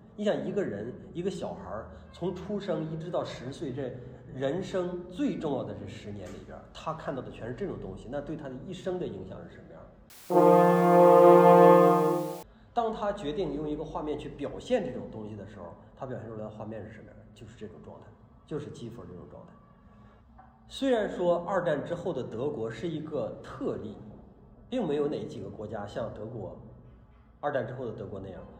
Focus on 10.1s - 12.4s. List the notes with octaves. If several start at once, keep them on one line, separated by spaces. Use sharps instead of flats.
D#3 F3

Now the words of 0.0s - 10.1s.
你想，一个人一个小孩儿从出生一直到十岁，这人生最重要的这十年里边，他看到的全是这种东西，那对他的一生的影响是什么样？